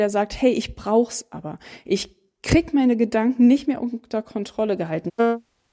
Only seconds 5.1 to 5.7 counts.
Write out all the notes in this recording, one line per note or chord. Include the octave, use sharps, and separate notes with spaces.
A#3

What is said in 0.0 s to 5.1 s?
der sagt, hey, ich brauch's aber. Ich krieg meine Gedanken nicht mehr unter Kontrolle gehalten.